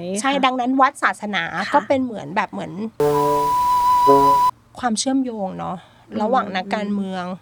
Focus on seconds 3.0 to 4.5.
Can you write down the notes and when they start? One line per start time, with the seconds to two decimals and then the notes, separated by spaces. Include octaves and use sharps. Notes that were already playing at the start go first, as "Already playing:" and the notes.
Already playing: D3
3.13 B5
4.07 C#3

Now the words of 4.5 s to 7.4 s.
ความเชื่อมโยงเนาะระหว่างนักการเมือง